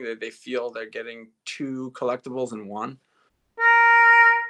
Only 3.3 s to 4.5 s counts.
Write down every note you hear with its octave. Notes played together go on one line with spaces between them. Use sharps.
A#4